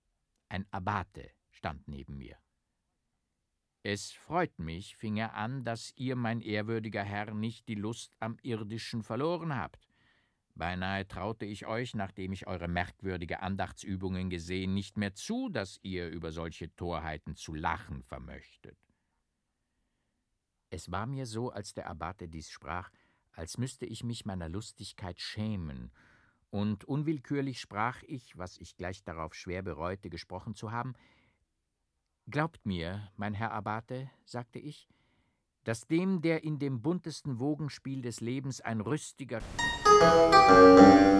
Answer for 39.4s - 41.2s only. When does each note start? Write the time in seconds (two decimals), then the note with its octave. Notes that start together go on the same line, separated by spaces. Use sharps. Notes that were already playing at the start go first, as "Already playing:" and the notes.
39.59 A#5
39.86 G#4
40.01 E3
40.33 G4
40.49 F#2
40.77 G2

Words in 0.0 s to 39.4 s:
Ein Abbate stand neben mir. Es freut mich, fing er an, dass ihr, mein ehrwürdiger Herr, nicht die Lust am Irdischen verloren habt. Beinahe traute ich euch, nachdem ich eure merkwürdige Andachtsübungen gesehen, nicht mehr zu, dass ihr über solche Torheiten zu lachen vermöchtet. Es war mir so, als der Abbate dies sprach, als müsste ich mich meiner Lustigkeit schämen und unwillkürlich sprach ich, was ich gleich darauf schwer bereute, gesprochen zu haben. Glaubt mir, mein Herr Abbate, sagte ich, dass dem, der in dem buntesten Wogenspiel des Lebens ein rüstiger